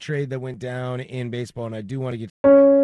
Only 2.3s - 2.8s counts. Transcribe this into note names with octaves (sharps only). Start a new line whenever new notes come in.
C#4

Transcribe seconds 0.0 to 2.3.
trade that went down in baseball, and I do want to get